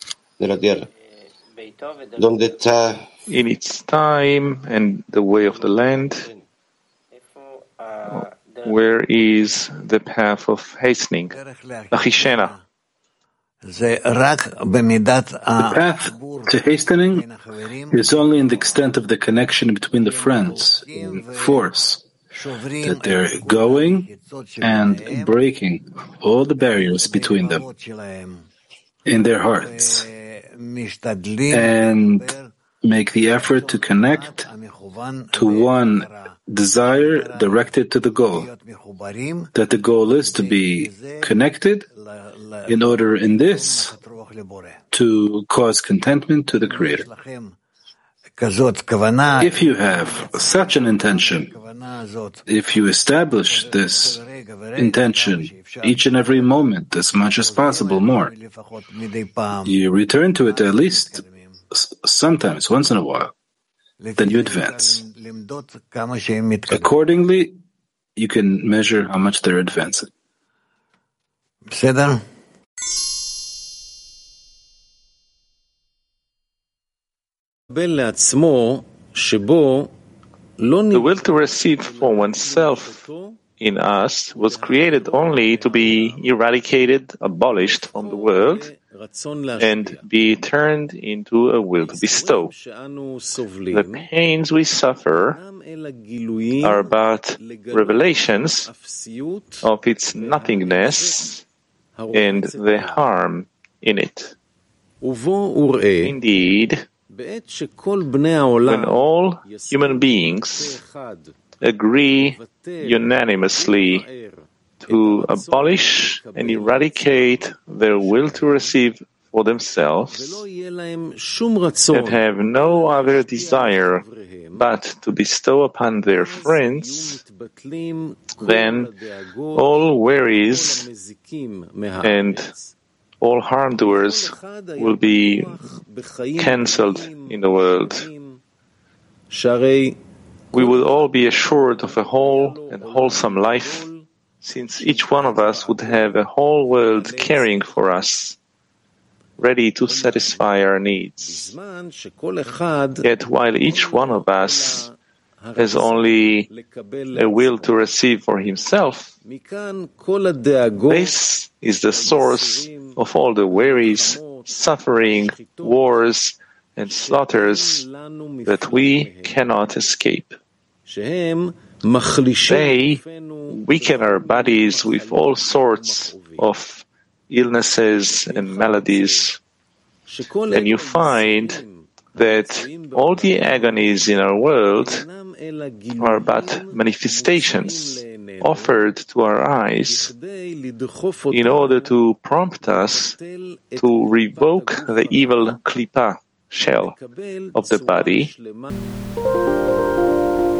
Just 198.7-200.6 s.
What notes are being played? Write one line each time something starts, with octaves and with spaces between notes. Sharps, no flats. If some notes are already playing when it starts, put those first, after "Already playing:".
Already playing: A#2 G3 A#3
A#4
C5
F4 A#4
D4 G4
C5
A#4
G4
F4
D4
F4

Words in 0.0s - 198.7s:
de la tierra. ¿Dónde está In its time and the way of the land, where is the path of hastening? Achishena. The path to hastening is only in the extent of the connection between the friends, in force, that they're going and breaking all the barriers between them in their hearts, and make the effort to connect to one desire directed to the goal, that the goal is to be connected in order in this to cause contentment to the Creator. If you have such an intention, if you establish this intention each and every moment as much as possible more, you return to it at least sometimes, once in a while, then you advance. Accordingly, you can measure how much they're advancing. The will to receive for oneself in us was created only to be eradicated, abolished from the world, and be turned into a will to bestow. The pains we suffer are but revelations of its nothingness and the harm in it. Indeed, when all human beings agree unanimously to abolish and eradicate their will to receive for themselves and have no other desire but to bestow upon their friends, then all worries and all harm doers will be cancelled in the world. We will all be assured of a whole and wholesome life, since each one of us would have a whole world caring for us, ready to satisfy our needs. Yet while each one of us has only a will to receive for himself, this is the source of all the worries, suffering, wars, and slaughters that we cannot escape. They weaken our bodies with all sorts of illnesses and maladies, and you find that all the agonies in our world are but manifestations offered to our eyes in order to prompt us to revoke the evil klipa shell of the body